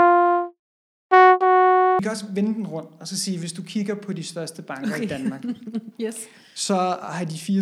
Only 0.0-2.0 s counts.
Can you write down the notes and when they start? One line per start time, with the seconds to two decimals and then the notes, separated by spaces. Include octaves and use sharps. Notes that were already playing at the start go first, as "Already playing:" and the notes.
Already playing: F4
1.12 F#4
1.41 F#4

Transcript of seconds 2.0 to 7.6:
kan også vende den rundt og så sige, hvis du kigger på de største banker okay. i Danmark, yes. så har de fire